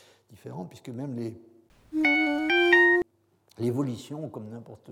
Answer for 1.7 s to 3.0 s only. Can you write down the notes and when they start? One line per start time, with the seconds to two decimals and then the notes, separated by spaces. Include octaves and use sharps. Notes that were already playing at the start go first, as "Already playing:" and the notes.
1.93 D#4
2.05 D4 F#5
2.15 D#4
2.27 D4
2.38 D#4
2.50 F4 G5
2.73 A#5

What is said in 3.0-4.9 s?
l'évolution, comme,